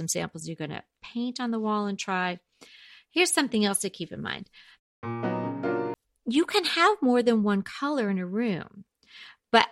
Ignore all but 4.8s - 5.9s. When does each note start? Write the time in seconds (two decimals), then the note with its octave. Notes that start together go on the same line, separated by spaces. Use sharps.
5.03 A#2
5.23 F#3 B3 D#4
5.43 C#3
5.63 F#3 A#3 D4 F4